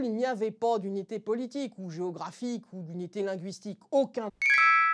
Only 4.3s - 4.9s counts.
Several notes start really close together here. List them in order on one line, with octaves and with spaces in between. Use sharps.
C#7 D7 G#6 B6 E6